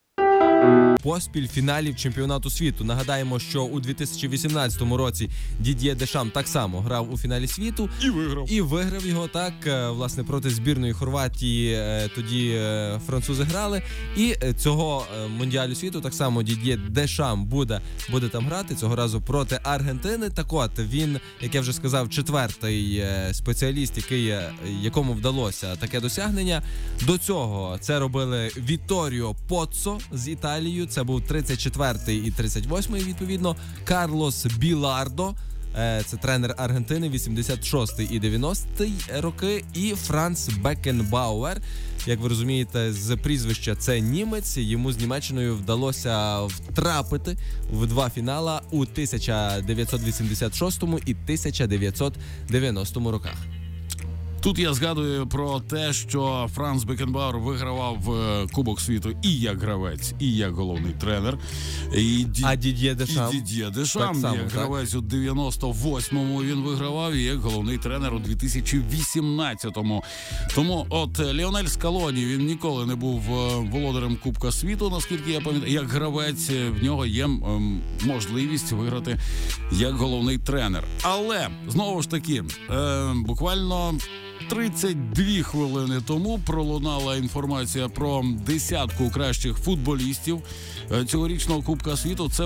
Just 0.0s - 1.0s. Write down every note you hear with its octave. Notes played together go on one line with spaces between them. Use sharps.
G4
E4
B2